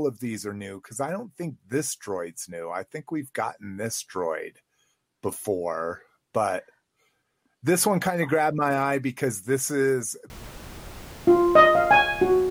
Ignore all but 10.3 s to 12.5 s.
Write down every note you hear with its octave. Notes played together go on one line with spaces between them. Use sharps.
F4
D#5
F5
G#5
F#4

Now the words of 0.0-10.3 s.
of these are new because I don't think this droid's new. I think we've gotten this droid before, but this one kind of grabbed my eye because this is